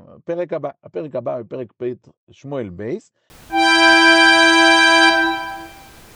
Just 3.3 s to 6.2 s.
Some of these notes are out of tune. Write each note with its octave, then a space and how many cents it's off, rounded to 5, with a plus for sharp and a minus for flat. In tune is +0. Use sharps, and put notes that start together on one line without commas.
E4 +0 G5 +0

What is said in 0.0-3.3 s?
פרק הבא, הפרק הבא, פרק פרק שמואל בייס,